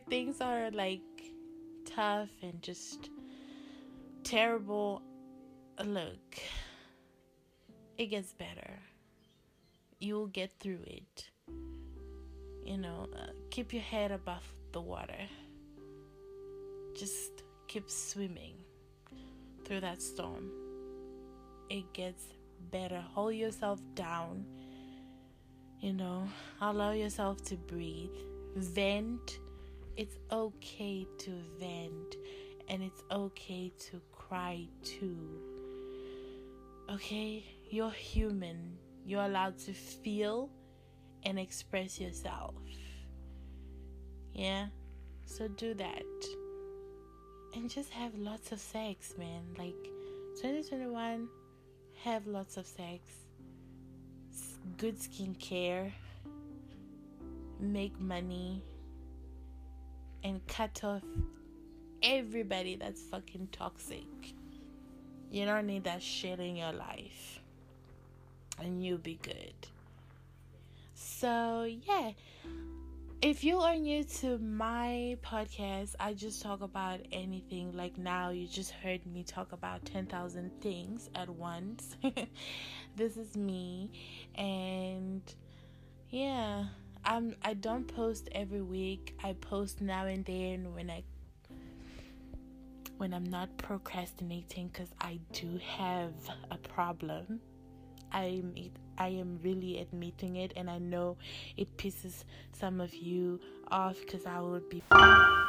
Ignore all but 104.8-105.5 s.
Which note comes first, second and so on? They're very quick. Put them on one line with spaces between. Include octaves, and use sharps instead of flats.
F6 D6 F#7 G6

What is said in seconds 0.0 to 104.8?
things are like tough and just terrible, look, it gets better. You'll get through it. You know, uh, keep your head above the water. Just keep swimming through that storm. It gets better. Hold yourself down. You know, allow yourself to breathe. Vent. It's okay to vent. And it's okay to cry too Okay? You're human. You're allowed to feel and express yourself. Yeah? So do that. And just have lots of sex, man. Like 2021, have lots of sex. Good skincare. Make money. And cut off everybody that's fucking toxic. You don't need that shit in your life. And you'll be good. So, yeah. If you are new to my podcast, I just talk about anything. Like now, you just heard me talk about 10,000 things at once. this is me. And yeah, I'm I don't post every week. I post now and then when I when I'm not procrastinating because I do have a problem. I'm I am really admitting it and I know it pisses some of you off because I will be